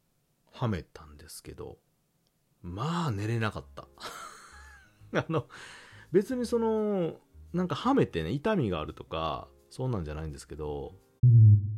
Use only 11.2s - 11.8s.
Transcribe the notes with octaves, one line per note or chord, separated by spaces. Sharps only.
B2
A#2
A2
G#2